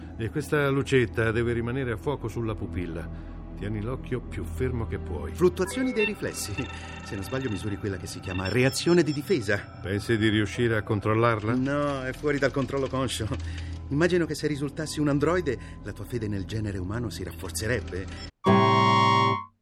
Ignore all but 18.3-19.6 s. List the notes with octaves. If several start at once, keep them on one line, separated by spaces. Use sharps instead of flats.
A2 C3 G3 A#5 C6 C#6